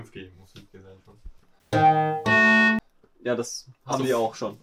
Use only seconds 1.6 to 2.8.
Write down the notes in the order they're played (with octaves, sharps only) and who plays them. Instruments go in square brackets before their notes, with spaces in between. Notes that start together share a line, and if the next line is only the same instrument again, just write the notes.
[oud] D#3
[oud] A3 [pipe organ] F#4